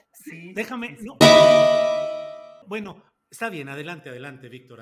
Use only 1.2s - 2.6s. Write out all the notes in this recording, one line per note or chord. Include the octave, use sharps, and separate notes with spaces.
D#5 E5 B5 D6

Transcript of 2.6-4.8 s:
bueno, está bien, adelante, adelante, Víctor,